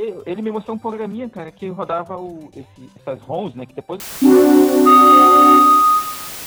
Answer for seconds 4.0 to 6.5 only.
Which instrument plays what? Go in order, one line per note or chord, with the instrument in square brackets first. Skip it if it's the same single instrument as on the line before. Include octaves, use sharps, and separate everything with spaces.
[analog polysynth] C4 D4 F#4
[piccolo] D#6